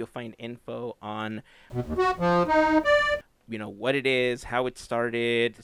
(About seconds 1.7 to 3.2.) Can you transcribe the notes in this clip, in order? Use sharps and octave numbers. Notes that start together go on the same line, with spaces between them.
B2
D#2
F#4
F3
D#4
D5